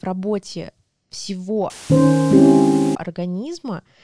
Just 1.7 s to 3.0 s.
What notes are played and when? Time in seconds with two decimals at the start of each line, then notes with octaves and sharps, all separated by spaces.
1.90 D#3 C#4 C5
2.31 G#3 C4 C#4 E4 G4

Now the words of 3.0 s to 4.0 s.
организма